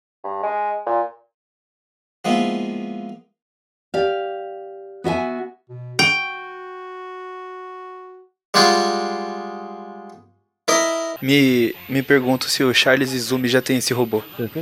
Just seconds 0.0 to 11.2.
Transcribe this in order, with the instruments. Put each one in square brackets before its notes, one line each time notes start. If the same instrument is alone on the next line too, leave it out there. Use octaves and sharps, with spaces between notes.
[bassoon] G2
G#3
A#2
[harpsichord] F3 G#3 A#3 B3 D#4 E4
[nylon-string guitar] G4 D5 F5
B3 F#4 E5 G#5
[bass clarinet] B2
[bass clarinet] F#4 [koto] G5
[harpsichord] G3 G#3 F4 F#4 G#4
E4 A#4 D#5